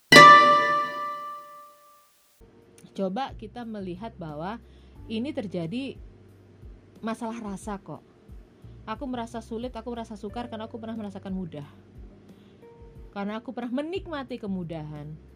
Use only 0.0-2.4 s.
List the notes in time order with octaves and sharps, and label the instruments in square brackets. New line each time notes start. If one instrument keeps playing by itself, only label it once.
[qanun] D5 B5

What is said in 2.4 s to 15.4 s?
coba kita melihat bahwa ini terjadi masalah rasa kok aku merasa sulit aku merasa sukar karena aku pernah merasakan mudah. Karena aku pernah menikmati kemudahan.